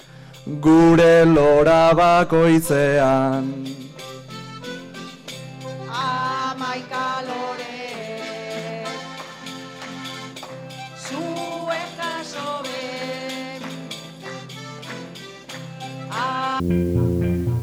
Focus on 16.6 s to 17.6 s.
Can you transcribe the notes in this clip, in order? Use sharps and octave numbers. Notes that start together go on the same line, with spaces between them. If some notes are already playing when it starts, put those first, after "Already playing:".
Already playing: F2
F3 C4
A#2
F3 C4
A#2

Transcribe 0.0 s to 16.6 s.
gure lora bakoitzean.